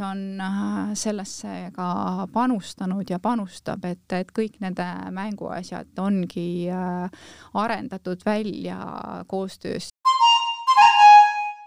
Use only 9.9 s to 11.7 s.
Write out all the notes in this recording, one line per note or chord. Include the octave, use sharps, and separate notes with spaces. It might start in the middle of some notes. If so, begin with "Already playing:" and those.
C6
A#5
C6
G#5
A#5
G#5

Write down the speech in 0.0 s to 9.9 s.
on sellesse ka panustanud ja panustab, et, et kõik nende mänguasjad ongi arendatud välja koostöös